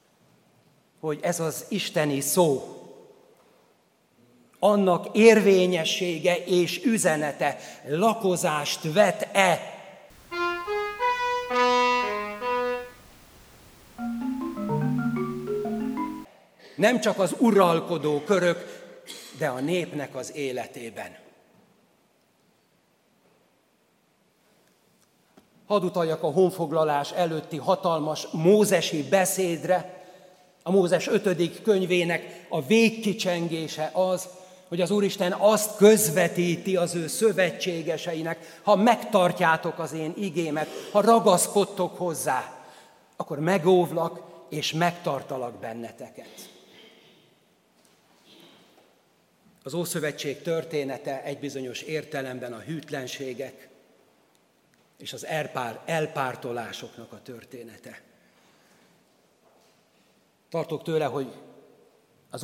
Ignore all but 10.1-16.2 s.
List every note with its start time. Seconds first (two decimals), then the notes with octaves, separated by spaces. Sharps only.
10.31 F4
10.65 G#4
11.00 B4
11.50 B3
12.03 G#3
12.40 B3
13.98 A#3
14.21 C4
14.41 E4
14.57 G#3
14.69 D3
14.81 B3
14.98 A#3
15.16 F#4
15.47 G#4
15.65 A3
15.80 C4
15.97 D#4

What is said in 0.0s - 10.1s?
hogy ez az isteni szó, annak érvényessége és üzenete lakozást vet-e